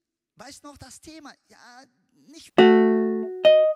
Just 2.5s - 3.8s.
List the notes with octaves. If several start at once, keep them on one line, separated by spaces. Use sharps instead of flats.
A3 F#4
D#5